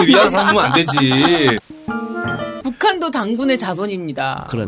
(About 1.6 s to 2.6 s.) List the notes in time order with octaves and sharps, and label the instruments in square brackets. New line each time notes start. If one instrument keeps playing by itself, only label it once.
[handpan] D#4
[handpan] A3 A#3 A4 [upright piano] G#5 D6 F6
[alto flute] F4
[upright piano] B1 E2 G7
[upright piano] E4 D5 [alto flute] E5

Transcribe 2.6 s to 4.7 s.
북한도 당군의 자손입니다. 그렇네.